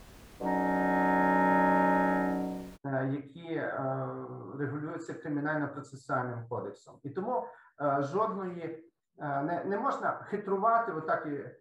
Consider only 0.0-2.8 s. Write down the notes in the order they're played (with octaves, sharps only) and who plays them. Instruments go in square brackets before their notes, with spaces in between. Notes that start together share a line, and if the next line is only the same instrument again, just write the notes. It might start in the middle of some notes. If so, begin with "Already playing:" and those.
[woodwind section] B2 D3 F#3 C#4 D#4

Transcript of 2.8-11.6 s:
які е, регулюються кримінально-процесуальним кодексом, і тому е, жодної не не можна хитрувати. Отак і